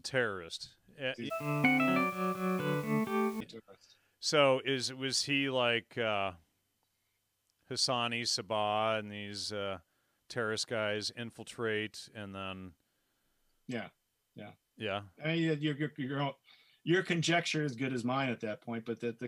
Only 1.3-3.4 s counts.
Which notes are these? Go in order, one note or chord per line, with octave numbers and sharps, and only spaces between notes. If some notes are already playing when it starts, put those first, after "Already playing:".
Already playing: E5
D3
C4 F#5
E5
F#3
D5
F#3
F#3
D3 B4
A3
A3 G4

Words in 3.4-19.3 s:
a terrorist. So is was he like uh, Hassan-i Sabbah and these uh, terrorist guys infiltrate and then? Yeah, yeah, yeah. I mean, your your your your conjecture is good as mine at that point, but the the